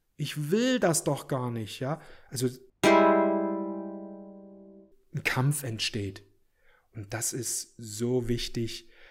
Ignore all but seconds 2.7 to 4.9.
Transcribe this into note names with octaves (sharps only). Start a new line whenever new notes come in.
G3 G#3 E4 C5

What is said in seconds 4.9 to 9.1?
ein Kampf entsteht. Und das ist so wichtig,